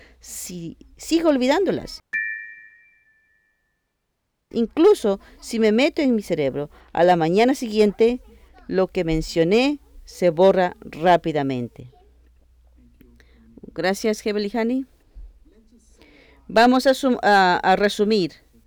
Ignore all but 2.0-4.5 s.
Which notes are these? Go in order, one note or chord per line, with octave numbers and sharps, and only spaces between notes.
A6 A#6 D7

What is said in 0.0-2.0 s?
si, sigo olvidándolas.